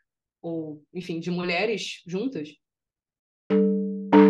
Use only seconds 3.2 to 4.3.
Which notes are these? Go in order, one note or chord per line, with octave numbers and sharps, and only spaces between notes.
G3 D4 A4
G3 D4 A4